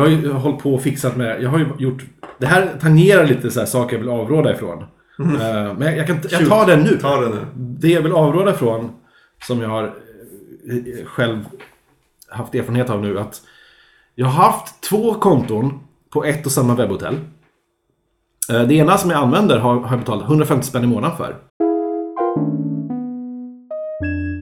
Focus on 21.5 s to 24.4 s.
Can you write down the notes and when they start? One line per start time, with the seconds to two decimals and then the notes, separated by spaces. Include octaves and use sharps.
21.60 E4 G#4 F5
22.16 F4 A#4 B4 F5 G5 C6
22.36 D#3 A3 C#4 D4
22.90 B3
23.71 D#5
24.00 F2 D4 G#6 E7